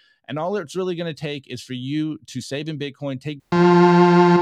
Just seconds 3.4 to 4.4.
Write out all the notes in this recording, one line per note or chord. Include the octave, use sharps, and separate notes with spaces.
F3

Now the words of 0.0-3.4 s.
And all it's really going to take is for you to save in Bitcoin, take